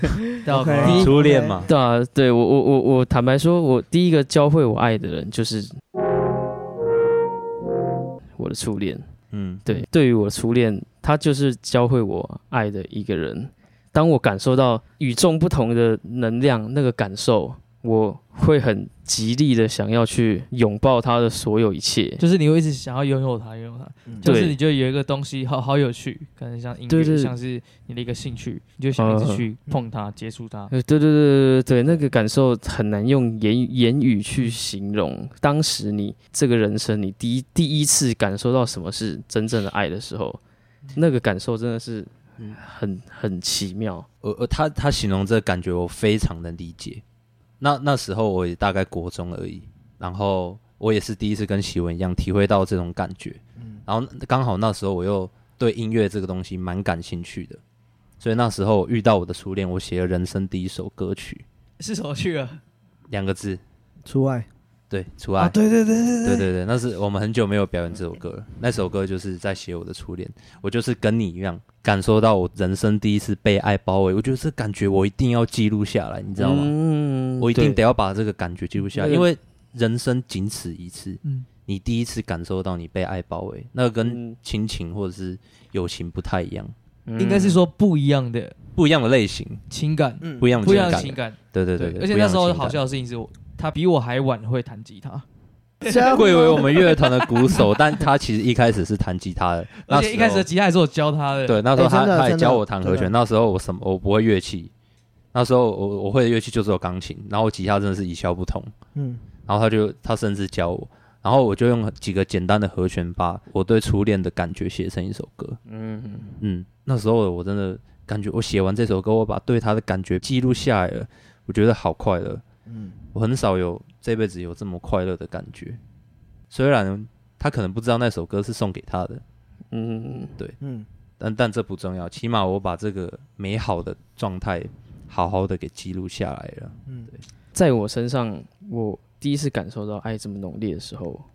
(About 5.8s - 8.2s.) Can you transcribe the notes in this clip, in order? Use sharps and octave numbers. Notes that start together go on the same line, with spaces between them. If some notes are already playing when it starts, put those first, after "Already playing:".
C#2 C3 F3 G#3 C4 F#4
C2 A#2 F#3 A#4
C2 C3 F3 A#3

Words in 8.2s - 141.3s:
我的初恋。嗯，对，对于我的初恋，他就是教会我爱的一个人。当我感受到与众不同的能量，那个感受，我会很极力的想要去拥抱他的所有一切。就是你会一直想要拥有他，拥有他。嗯就是对你就有一个东西好好有趣，可能像音乐，像是你的一个兴趣，你就想一直去碰它、接触它。呃，对对对对对对，那个感受很难用言语言语去形容。当时你这个人生，你第一第一次感受到什么是真正的爱的时候，那个感受真的是嗯很很奇妙。我我他他形容这个感觉，我非常能理解。那那时候我也大概国中而已，然后我也是第一次跟喜文一样体会到这种感觉。嗯然后刚好那时候我又对音乐这个东西蛮感兴趣的，所以那时候我遇到我的初恋，我写了人生第一首歌曲，是什么去啊？两个字，出外对，除爱。啊，对对对对对对对，那是我们很久没有表演这首歌了。那首歌就是在写我的初恋，我就是跟你一样感受到我人生第一次被爱包围。我觉得这感觉我一定要记录下来，你知道吗？嗯我一定得要把这个感觉记录下来，因为人生仅此一次。嗯，你第一次感受到你被爱包围，那个跟嗯亲情或者是友情不太一样，应该是说不一样的不一样的类型，情感，嗯不一样的不一样的感。情感。对对对对，而且那时候好笑的事情是我，他比我还晚会弹吉他，这样贵为我们乐团的鼓手，但他其实一开始是弹吉他的， 那一开始的吉他还是我教他的。对，那时候他、他也教我弹和弦。那时候我什么我不会乐器，那时候我我会的乐器就只有钢琴，然后我吉他真的是一窍不通。嗯然后他就他甚至教我，然后我就用几个简单的和弦把我对初恋的感觉写成一首歌。嗯嗯，那时候我真的感觉我写完这首歌，我把对他的感觉记录下来了，我觉得好快乐。嗯我很少有这辈子有这么快乐的感觉。虽然他可能不知道那首歌是送给他的，嗯嗯但但这不重要，起码我把这个美好的状态好好的给记录下来了。嗯。在我身上，我第一次感受到爱这么浓烈的时候，